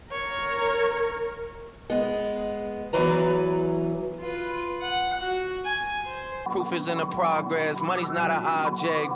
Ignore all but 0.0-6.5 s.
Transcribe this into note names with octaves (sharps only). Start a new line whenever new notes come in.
A#4 C#5
G#3 B3
E2 C#3 E3 F#3 B4 A#5
F4 B4
F#5
F#4
G#5
C5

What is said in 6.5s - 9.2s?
Proof is in the progress, money's not an object.